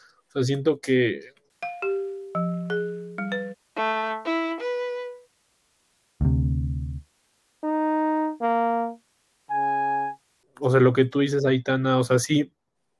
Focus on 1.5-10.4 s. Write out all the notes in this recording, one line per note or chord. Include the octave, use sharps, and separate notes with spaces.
F5
G4
F3
G#4
G3
B4
A3
E4
B4
D2 C3
D#4
A#3
C#3 G#5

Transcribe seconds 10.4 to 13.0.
o sea, lo que tú dices, Aitana, o sea, sí